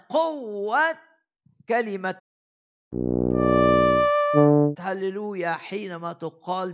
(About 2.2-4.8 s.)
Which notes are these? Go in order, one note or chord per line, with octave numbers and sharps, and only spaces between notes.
B1
D5
D3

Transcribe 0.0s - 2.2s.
قوة كلمة